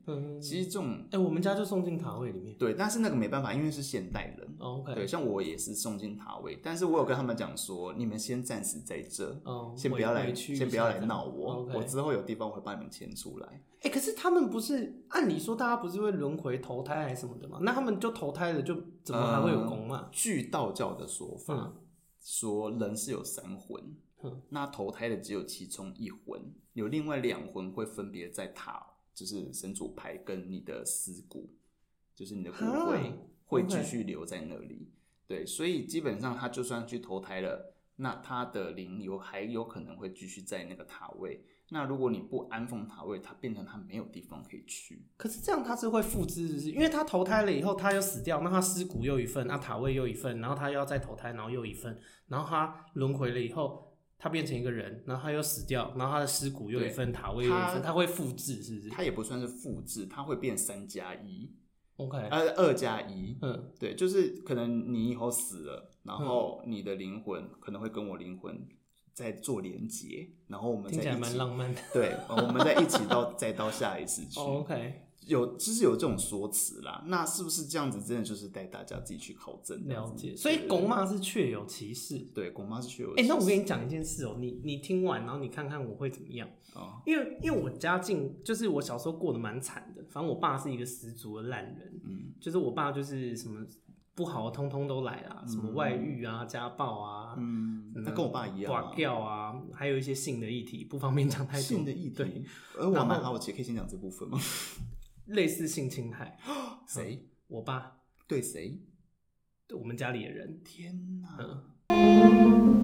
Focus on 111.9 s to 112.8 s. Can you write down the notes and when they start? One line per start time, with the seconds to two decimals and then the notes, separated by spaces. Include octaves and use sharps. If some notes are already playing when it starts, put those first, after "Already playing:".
Already playing: G#3 F4
112.03 G#3
112.16 A3
112.25 A#3
112.46 A#3
112.67 C4